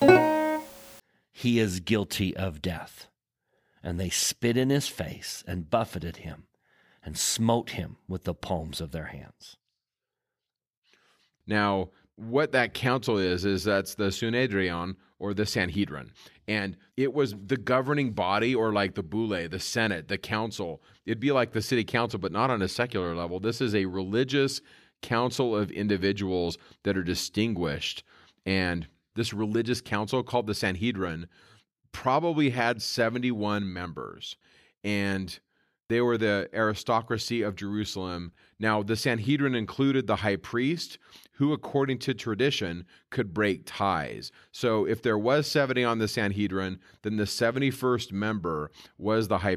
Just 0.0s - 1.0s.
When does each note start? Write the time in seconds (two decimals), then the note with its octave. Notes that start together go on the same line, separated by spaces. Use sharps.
0.01 C#4
0.08 F#4
0.15 D#4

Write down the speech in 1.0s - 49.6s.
He is guilty of death. And they spit in his face and buffeted him and smote him with the palms of their hands. Now, what that council is is that's the Sunedrion or the Sanhedrin, and it was the governing body or like the Boule, the Senate, the council. It'd be like the city council, but not on a secular level. This is a religious council of individuals that are distinguished, and this religious council called the Sanhedrin probably had seventy-one members, and they were the aristocracy of Jerusalem. Now, the Sanhedrin included the high priest, who, according to tradition, could break ties. So, if there was 70 on the Sanhedrin, then the 71st member was the high